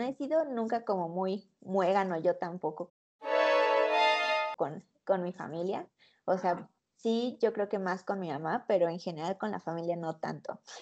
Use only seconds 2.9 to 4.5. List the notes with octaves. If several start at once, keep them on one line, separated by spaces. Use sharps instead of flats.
D#4 A4 B4 C#5 E5
D#5 F5 A5 D#6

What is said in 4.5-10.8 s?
con, con mi familia. O sea, sí, yo creo que más con mi mamá, pero en general con la familia no tanto.